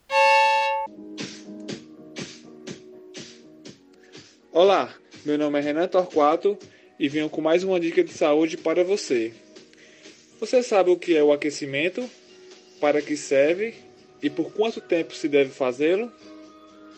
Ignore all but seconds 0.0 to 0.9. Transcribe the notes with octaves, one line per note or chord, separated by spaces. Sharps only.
C#5 A5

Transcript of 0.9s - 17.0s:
Olá, meu nome é Renan Torquato e venho com mais uma dica de saúde para você. Você sabe o que é o aquecimento? Para que serve e por quanto tempo se deve fazê-lo?